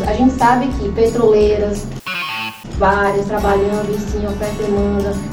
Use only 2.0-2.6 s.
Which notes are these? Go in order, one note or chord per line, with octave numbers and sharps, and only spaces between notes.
F#3
F3
D#3
A2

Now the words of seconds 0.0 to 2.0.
A gente sabe que petroleiras,